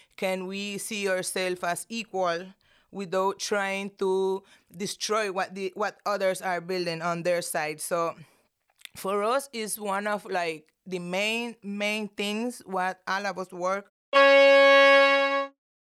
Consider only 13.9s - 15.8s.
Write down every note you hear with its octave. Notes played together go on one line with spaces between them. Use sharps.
C#4 C#5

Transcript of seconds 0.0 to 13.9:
can we see ourselves as equal without trying to destroy what the what others are building on their side? So for us is one of like the main main things what all of us work